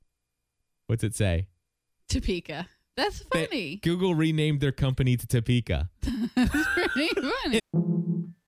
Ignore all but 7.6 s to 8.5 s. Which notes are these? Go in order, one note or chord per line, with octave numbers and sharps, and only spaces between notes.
E3 F3 G#3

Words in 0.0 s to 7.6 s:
What's it say? Topeka. That's funny. Google renamed their company to Topeka Pretty funny.